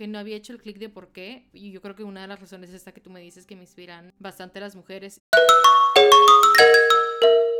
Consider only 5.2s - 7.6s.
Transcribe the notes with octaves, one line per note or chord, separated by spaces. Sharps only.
B4 E5 F#6
E6
C#6
G#4 C#5 F#5
C#6
D#6
E6
A#6
A#4 D#5 F#5 G#6
G#6
E6
A#4 E5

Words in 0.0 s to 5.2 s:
que no había hecho el clic de por qué y yo creo que una de las razones es esta que tú me dices que me inspiran bastante las mujeres